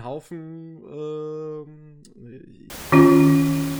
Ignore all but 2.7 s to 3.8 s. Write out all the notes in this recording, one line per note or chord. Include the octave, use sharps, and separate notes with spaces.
D#3 C#4 F4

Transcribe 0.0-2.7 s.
Haufen äh,